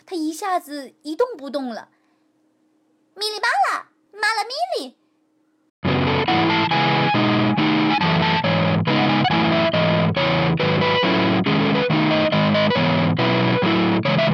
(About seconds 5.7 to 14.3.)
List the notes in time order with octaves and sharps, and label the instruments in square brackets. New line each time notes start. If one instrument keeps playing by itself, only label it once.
[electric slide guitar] F#2 C#3 F#3 B3
A4
G#2 E3 A3 C#4 E4 F#5
A5
C#3 E3 G#3 B3 G#5
B2 G#3 D#4
D#3 A3 D#4
G#5
F#2 E3 A3 A5
A5
G#2 E3 C#5
C#3 G#3 B3 D#4 B4
F#5
G#5
F#5
F#2 E3 A3 E4 G#5
E5
G#2 E3 A3 D#5
E2 C#3 E3 C#5
G#2 D#3 F#3 B4
B4
A2 F#3 A3 C#4 E4
D#3 G#3 C#4 G#4
A4
B4
D#3 A3 D#4
D#5
G#2 D#3 G#3 D#5
D#5
B4
G#2 E3 B3 C#5
B2 F#3 C#4 E4 B4
A2 F#3 A3 E4
C#3 E3 G#3 C#5
E5